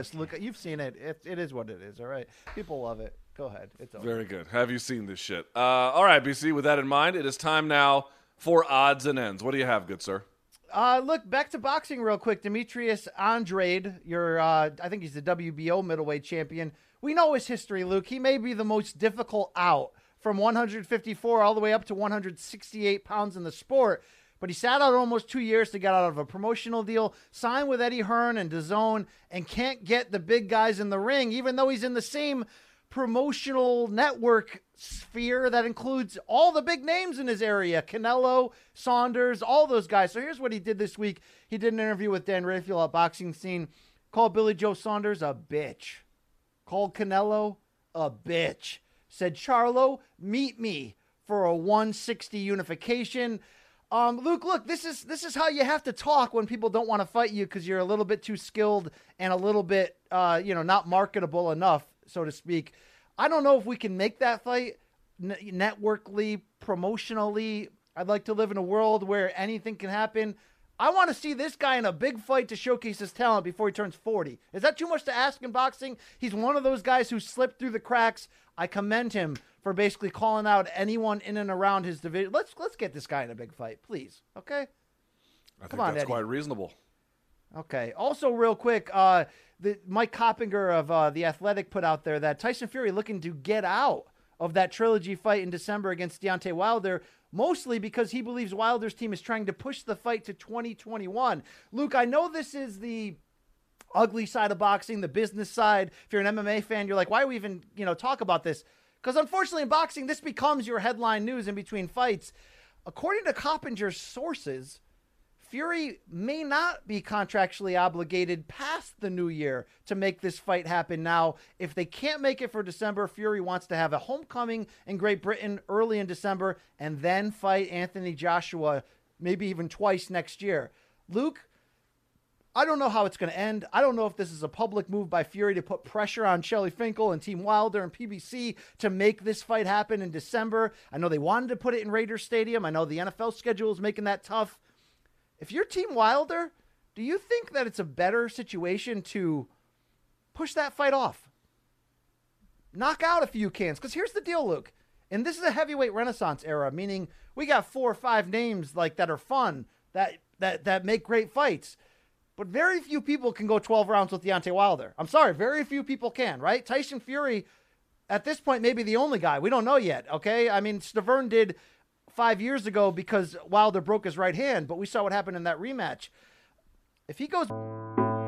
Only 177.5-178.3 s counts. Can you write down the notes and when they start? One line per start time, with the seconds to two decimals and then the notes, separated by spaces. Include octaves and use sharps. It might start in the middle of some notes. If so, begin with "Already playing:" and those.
Already playing: A2
177.97 A2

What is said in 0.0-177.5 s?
this. Look, you've seen it. It, it is what it is. All right, people love it. Go ahead. It's over. Very good. Have you seen this shit? Uh, all right, BC. With that in mind, it is time now for odds and ends. What do you have, good sir? Uh, look back to boxing real quick. Demetrius Andrade, your uh, I think he's the WBO middleweight champion. We know his history, Luke. He may be the most difficult out from 154 all the way up to 168 pounds in the sport. But he sat out almost two years to get out of a promotional deal, signed with Eddie Hearn and DAZN, and can't get the big guys in the ring, even though he's in the same promotional network sphere that includes all the big names in his area Canelo, Saunders, all those guys. So here's what he did this week. He did an interview with Dan Rafael at Boxing Scene, called Billy Joe Saunders a bitch, called Canelo a bitch, said, Charlo, meet me for a 160 unification. Um, Luke, look, this is this is how you have to talk when people don't want to fight you because you're a little bit too skilled and a little bit, uh, you know, not marketable enough, so to speak. I don't know if we can make that fight n- networkly, promotionally. I'd like to live in a world where anything can happen. I want to see this guy in a big fight to showcase his talent before he turns 40. Is that too much to ask in boxing? He's one of those guys who slipped through the cracks. I commend him for basically calling out anyone in and around his division. Let's let's get this guy in a big fight, please. Okay? I think Come on, that's Eddie. quite reasonable. Okay. Also, real quick, uh, the Mike Coppinger of uh, the Athletic put out there that Tyson Fury looking to get out of that trilogy fight in December against Deontay Wilder, mostly because he believes Wilder's team is trying to push the fight to 2021. Luke, I know this is the ugly side of boxing, the business side. If you're an MMA fan, you're like, why do we even, you know, talk about this? Because unfortunately in boxing, this becomes your headline news in between fights. according to Coppinger's sources, Fury may not be contractually obligated past the new year to make this fight happen now. If they can't make it for December, Fury wants to have a homecoming in Great Britain early in December and then fight Anthony Joshua maybe even twice next year. Luke, I don't know how it's going to end. I don't know if this is a public move by Fury to put pressure on Shelly Finkel and Team Wilder and PBC to make this fight happen in December. I know they wanted to put it in Raiders Stadium. I know the NFL schedule is making that tough. If you're Team Wilder, do you think that it's a better situation to push that fight off? Knock out a few cans. Because here's the deal, Luke. And this is a heavyweight renaissance era, meaning we got four or five names like that are fun, that that that make great fights. But very few people can go 12 rounds with Deontay Wilder. I'm sorry, very few people can, right? Tyson Fury, at this point, maybe the only guy. We don't know yet, okay? I mean, Stiverne did five years ago because Wilder broke his right hand, but we saw what happened in that rematch. If he goes